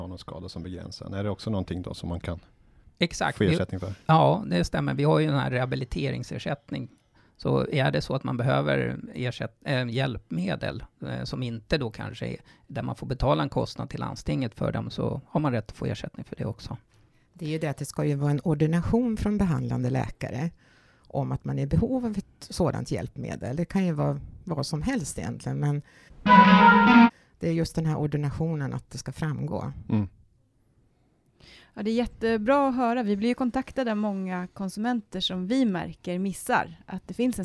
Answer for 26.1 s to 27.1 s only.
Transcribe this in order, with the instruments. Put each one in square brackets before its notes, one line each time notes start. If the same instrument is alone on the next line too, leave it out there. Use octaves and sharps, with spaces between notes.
[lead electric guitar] G#3 [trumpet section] B4
[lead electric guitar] F#3
G#3
[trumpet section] A#4
[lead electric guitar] B3
A#3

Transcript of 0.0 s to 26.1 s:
har någon skada som begränsar, är det också någonting då som man kan Exakt. få ersättning för? Ja, det stämmer. Vi har ju den här rehabiliteringsersättning. Så är det så att man behöver ersätt, äh, hjälpmedel äh, som inte då kanske är där man får betala en kostnad till landstinget för dem, så har man rätt att få ersättning för det också. Det är ju det att det ska ju vara en ordination från behandlande läkare om att man är i behov av ett sådant hjälpmedel. Det kan ju vara vad som helst egentligen, men